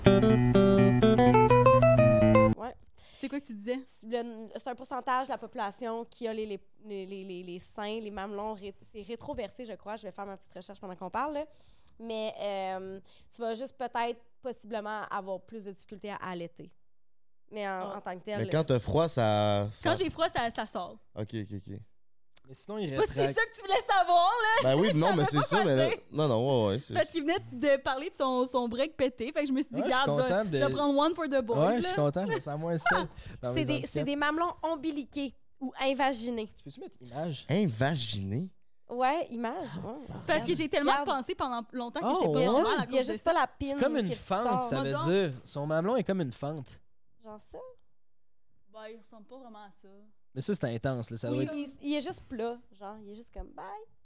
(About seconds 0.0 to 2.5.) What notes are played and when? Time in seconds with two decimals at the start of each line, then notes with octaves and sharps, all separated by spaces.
0.06 B2 G3
0.22 A3
0.30 B2
0.54 B2 G3
0.78 B2
1.02 B2 A3
1.18 B3
1.26 B2
1.34 A4
1.50 B2 B4
1.66 C5
1.73 B2
1.82 E5
1.98 A2 D#5
2.22 A2
2.35 C5